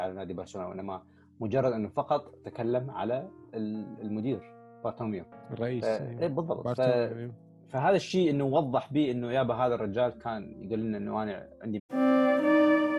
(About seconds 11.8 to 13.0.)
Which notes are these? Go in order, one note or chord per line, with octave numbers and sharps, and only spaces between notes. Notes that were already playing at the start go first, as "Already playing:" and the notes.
C4 D5
D#4 D5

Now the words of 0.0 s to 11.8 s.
على نادي برشلونة وإنما مجرد إنه فقط تكلم على المدير بارتوميو. الرئيس آه إيه بالضبط. فهذا الشيء إنه وضح به إنه يابا هذا الرجال كان يقول لنا إنه أنا عندي